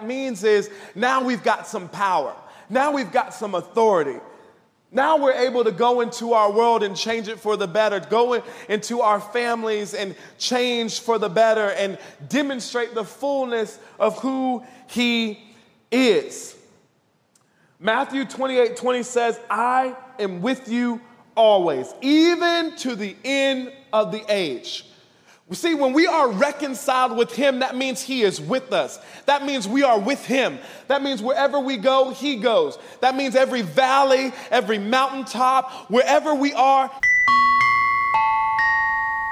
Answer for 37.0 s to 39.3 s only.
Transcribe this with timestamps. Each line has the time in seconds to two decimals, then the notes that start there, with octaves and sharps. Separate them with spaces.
37.03 B6
37.28 C#6
37.61 C7
38.14 A5
38.59 A#6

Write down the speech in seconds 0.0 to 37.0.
means is now we've got some power. Now we've got some authority. Now we're able to go into our world and change it for the better, go into our families and change for the better and demonstrate the fullness of who He is. Matthew 28 20 says, I am with you always, even to the end of the age. See, when we are reconciled with Him, that means He is with us. That means we are with Him. That means wherever we go, He goes. That means every valley, every mountaintop, wherever we are,